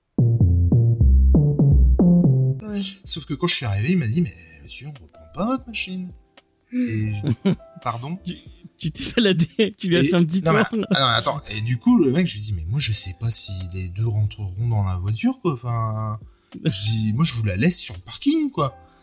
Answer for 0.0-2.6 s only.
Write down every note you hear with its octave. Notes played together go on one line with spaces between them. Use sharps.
A#2
F2
A#2
C2
D3
C#3
B1
F3
C3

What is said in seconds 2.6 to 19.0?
Ouais. Sauf que quand je suis arrivé, il m'a dit mais monsieur, on reprend pas votre machine. Et je dis, pardon. Tu t'es baladé, tu lui as Et- fait un petit non, tour. mais- là. ah non, attends. Et du coup, le mec, je lui dis mais moi je sais pas si les deux rentreront dans la voiture quoi. Enfin, je dis moi je vous la laisse sur le parking quoi.